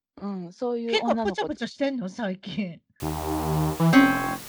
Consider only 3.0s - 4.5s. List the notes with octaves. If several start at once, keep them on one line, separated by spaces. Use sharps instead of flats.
D#2
E3
F1 C4 C#4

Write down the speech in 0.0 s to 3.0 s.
うん、そういう結構女の子ポチャポチャしてんの、最近。